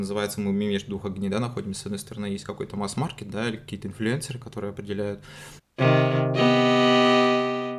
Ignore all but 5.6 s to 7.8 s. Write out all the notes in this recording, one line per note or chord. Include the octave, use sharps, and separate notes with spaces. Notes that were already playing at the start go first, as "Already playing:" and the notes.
C3 D#3
B3 G4 D#5